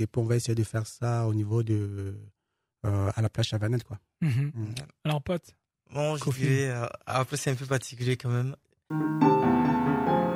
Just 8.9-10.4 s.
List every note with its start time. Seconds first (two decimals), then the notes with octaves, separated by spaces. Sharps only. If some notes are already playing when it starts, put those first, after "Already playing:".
Already playing: D#3
9.00 D#3
9.21 C3 A5
9.42 E2
9.64 C#3 A5
9.86 C#3
10.07 F3 G#5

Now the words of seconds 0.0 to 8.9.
Et puis on va essayer de faire ça au niveau de à la plage Chavanel, quoi. Mhm. Mm. Alors pote. Bon, je dirais, euh, après c'est un peu particulier quand même.